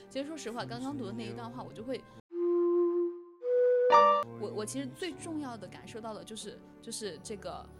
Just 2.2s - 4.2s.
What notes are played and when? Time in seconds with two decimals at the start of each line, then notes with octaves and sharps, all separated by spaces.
2.32 F4
3.42 B4
3.90 D5 A#5 D6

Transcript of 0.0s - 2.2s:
其实说实话，刚刚读的那一段话，我就会，